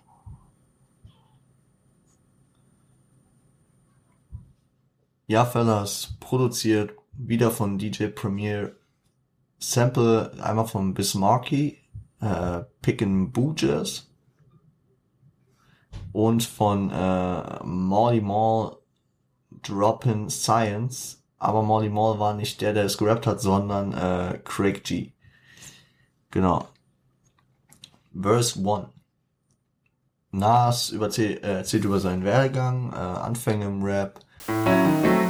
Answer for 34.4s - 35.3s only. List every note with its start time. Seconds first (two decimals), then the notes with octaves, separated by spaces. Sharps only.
34.48 A2
34.66 F#3 C#4 E4
34.85 D#3
35.03 F#3 A3 C4 F#4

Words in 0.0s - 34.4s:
Ja, Fellas, produziert wieder von DJ Premier Sample einmal von Bismarcky, äh, Pickin' Booges und von äh, Molly Mall Droppin' Science. Aber Molly Mall war nicht der, der es gerappt hat, sondern äh, Craig G. Genau. Verse 1. Nas überzählt, äh, erzählt über seinen Werdegang, äh, Anfänge im Rap,